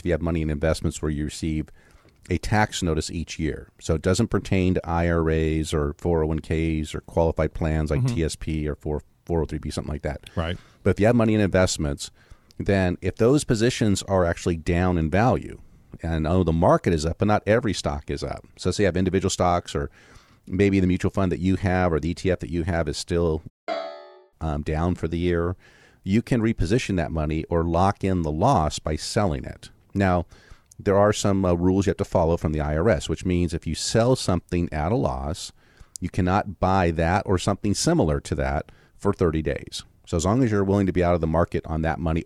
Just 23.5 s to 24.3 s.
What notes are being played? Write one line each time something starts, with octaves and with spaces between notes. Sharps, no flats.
D4 F#4 G#4 E5 F5